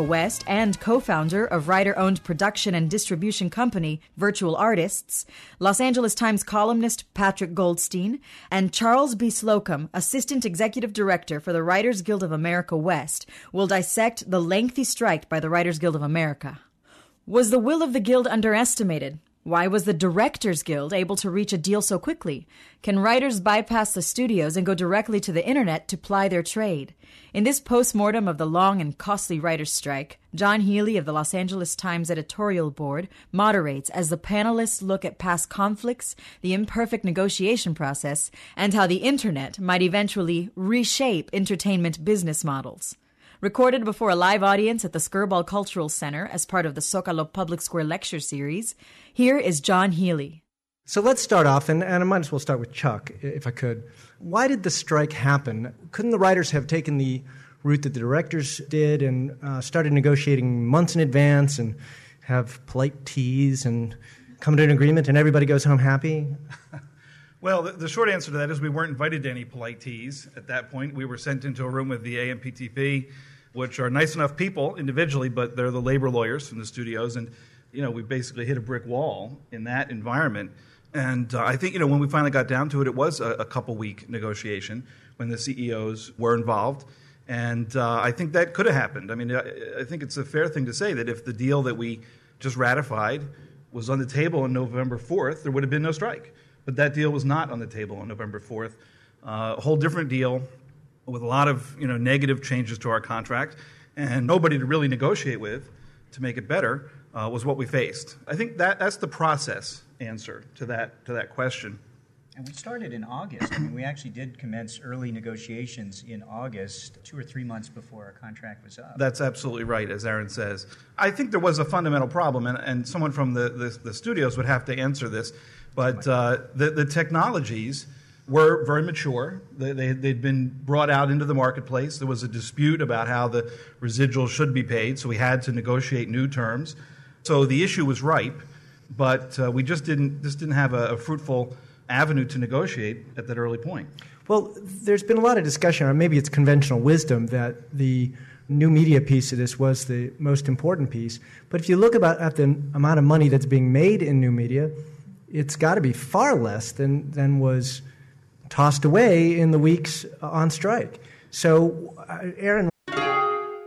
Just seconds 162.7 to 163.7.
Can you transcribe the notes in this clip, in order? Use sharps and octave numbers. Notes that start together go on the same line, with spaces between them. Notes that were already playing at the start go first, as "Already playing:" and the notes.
F#4 G#4 F5 G5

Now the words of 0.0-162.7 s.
West and co founder of writer owned production and distribution company Virtual Artists, Los Angeles Times columnist Patrick Goldstein, and Charles B. Slocum, assistant executive director for the Writers Guild of America West, will dissect the lengthy strike by the Writers Guild of America. Was the will of the Guild underestimated? Why was the Directors Guild able to reach a deal so quickly? Can writers bypass the studios and go directly to the internet to ply their trade? In this postmortem of the long and costly writers' strike, Jon Healey of the Los Angeles Times editorial board moderates as the panelists look at past conflicts, the imperfect negotiation process, and how the internet might eventually reshape entertainment business models. Recorded before a live audience at the Skirball Cultural Center as part of the Zocalo Public Square Lecture Series, here is Jon Healey. So let's start off, and, and I might as well start with Chuck, if I could. Why did the strike happen? Couldn't the writers have taken the route that the directors did and uh, started negotiating months in advance and have polite teas and come to an agreement and everybody goes home happy? Well, the, the, short answer to that is we weren't invited to any polite teas at that point. We were sent into a room with the AMPTP, which are nice enough people individually, but they're the labor lawyers from the studios. And, you know, we basically hit a brick wall in that environment. And uh, I think, you know, when we finally got down to it, it was a, a couple week negotiation when the CEOs were involved. And uh, I think that could have happened. I mean, I, I think it's a fair thing to say that if the deal that we just ratified was on the table on November 4th, there would have been no strike. But that deal was not on the table on November 4th. Uh, a whole different deal with a lot of you know, negative changes to our contract and nobody to really negotiate with to make it better uh, was what we faced. I think that, that's the process answer to that, to that question. And we started in August. I mean, we actually did commence early negotiations in August, two or three months before our contract was up. That's absolutely right, as Aaron says. I think there was a fundamental problem, and, and someone from the, the, the studios would have to answer this. But uh, the, the technologies were very mature. They, they, they'd been brought out into the marketplace. There was a dispute about how the residuals should be paid, so we had to negotiate new terms. So the issue was ripe, but uh, we just didn't, just didn't have a, a fruitful avenue to negotiate at that early point. Well, there's been a lot of discussion, or maybe it's conventional wisdom, that the new media piece of this was the most important piece. But if you look about at the amount of money that's being made in new media, it's got to be far less than, than was tossed away in the weeks on strike. So, uh, Aaron,